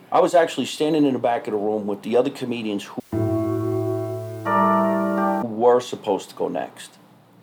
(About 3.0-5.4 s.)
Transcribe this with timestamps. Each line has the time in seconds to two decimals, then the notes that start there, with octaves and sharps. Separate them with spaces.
3.12 A2 F#4
4.45 G3 A3 A#4 D5
5.17 D4 G4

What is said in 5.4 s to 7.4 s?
were supposed to go next.